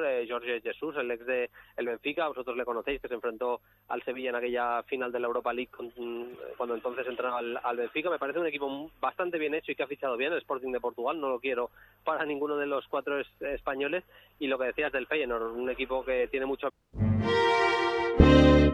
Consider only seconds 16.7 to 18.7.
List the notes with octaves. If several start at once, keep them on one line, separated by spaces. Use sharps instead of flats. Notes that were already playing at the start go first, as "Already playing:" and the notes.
G1 A2
F4 G4 A#4
D2 D3 C4 C5 D#5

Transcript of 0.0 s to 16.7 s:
eh, Jorge Jesus, el ex de el Benfica. Vosotros le conocéis, que se enfrentó al Sevilla en aquella final de la Europa League con- cuando entonces entrenaba al, al Benfica. Me parece un equipo bastante bien hecho y que ha fichado bien el Sporting de Portugal. No lo quiero para ninguno de los cuatro es- españoles. Y lo que decías del Feyenoord, un equipo que tiene mucho